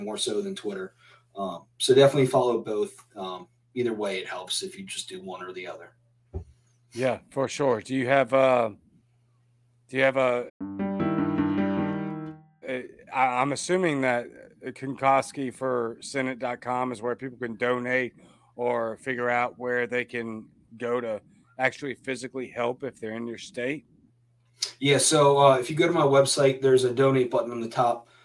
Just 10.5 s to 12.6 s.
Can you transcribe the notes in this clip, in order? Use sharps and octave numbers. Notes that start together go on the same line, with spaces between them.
G2
G3
D#3 E4
G2
G2
G3
D#3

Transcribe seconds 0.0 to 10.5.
more so than Twitter. Um, so definitely follow both. Um, either way, it helps if you just do one or the other. Yeah, for sure. Do you have uh do you have a?